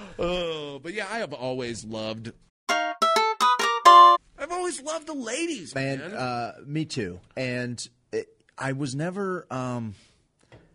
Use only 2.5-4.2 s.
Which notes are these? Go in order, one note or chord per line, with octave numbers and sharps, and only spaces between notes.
D#4 F5 C#6
E5
A4
B4 D#6
A#4 A#5 D6
F4 D5 C6